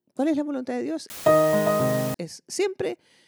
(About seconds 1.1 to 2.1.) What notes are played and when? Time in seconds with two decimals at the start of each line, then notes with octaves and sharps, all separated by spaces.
1.26 D#3 D#5
1.53 G#3
1.66 D#5
1.79 C3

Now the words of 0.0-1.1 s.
¿Cuál es la voluntad de Dios?